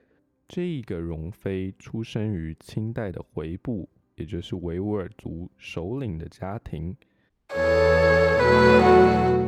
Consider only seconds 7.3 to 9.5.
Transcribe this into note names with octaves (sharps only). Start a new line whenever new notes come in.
E2 E3 B3 A4 C#5
E2 B2 F#3 A3 B4
F#4